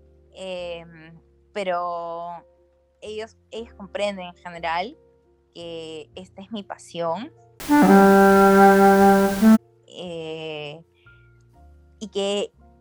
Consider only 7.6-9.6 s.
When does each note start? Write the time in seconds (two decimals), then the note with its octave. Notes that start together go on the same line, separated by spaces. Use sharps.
7.69 D4
7.82 F#3
7.88 G3
9.41 A3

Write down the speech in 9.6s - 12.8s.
eh, y que,